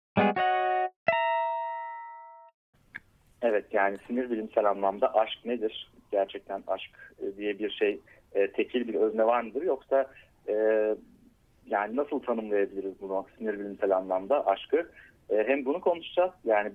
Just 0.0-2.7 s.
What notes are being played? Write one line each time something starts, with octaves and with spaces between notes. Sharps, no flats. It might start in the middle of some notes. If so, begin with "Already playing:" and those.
G3 G#3 B3 F#4 G#4
F#4 C#5 D#5 F#5
E5 A#5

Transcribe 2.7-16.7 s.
Evet yani sinir bilimsel anlamda aşk nedir? Gerçekten aşk e, diye bir şey e, tekil bir özne var mıdır? Yoksa e, yani nasıl tanımlayabiliriz bunu sinir bilimsel anlamda aşkı? E, hem bunu konuşacağız yani